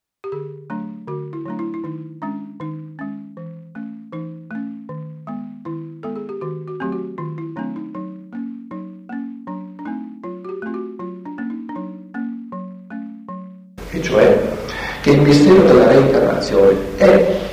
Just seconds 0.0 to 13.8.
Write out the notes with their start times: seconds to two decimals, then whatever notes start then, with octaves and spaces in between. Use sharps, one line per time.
0.24 G4
0.32 D3 G#4
0.70 F#3 A3 D4
1.07 D3 F#4
1.33 E4
1.46 F#3 A3 D4
1.59 E4
1.74 E4
1.84 D#3 D#4
2.22 G#3 C#4 D4
2.60 D#3 D#4
2.99 G#3 C#4
3.37 E3
3.75 A3 C#4
4.13 E3 D#4
4.51 A3 C#4
4.89 D#3
5.27 G#3 B3
5.65 D#3 E4
6.03 G#3 B3 A4
6.16 G#4
6.29 G4
6.41 D#3 F#4
6.68 F#4
6.80 F#3 A3 C4 G4
6.92 F#4
7.18 D#3 F4
7.38 E4
7.56 F#3 A3 C4 D4
7.76 D#4
7.95 F#3 D#4
8.33 A#3 C#4
8.71 F#3 D#4
9.09 A#3 C#4
9.47 F#3 D4
9.79 D4
9.85 A3 C4 D#4
10.24 F#3 F4
10.45 F#4
10.49 G4
10.62 A3 C4 F4
10.74 F#4
10.99 F#3 F4
11.26 D4
11.38 A#3 C#4
11.50 D#4
11.69 D4
11.75 F#3 D#4
12.14 A#3 C#4
12.52 F#3
12.90 A3 C#4
13.29 F#3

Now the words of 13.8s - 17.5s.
e cioè che il mistero della reincarnazione è